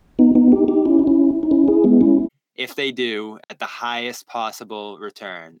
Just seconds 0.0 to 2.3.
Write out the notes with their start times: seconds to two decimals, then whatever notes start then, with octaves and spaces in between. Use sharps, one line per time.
0.19 B3 D#4
0.35 B3 D#4
0.52 D#4 G4
0.68 D#4 G4
0.85 C#4 E4
0.99 D#4
1.07 C#4 E4
1.43 D#4
1.51 C#4 E4
1.68 E4 G#4
1.84 G#3 B3
2.01 C#4 E4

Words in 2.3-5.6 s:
if they do, at the highest possible return.